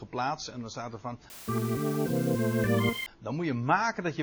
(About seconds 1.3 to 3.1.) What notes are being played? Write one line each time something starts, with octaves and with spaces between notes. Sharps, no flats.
A#2 A3 G4
G4
D3 A3
C3 E3 A#3 C5
A#2 A3
A2 G3 A#3 D5
C6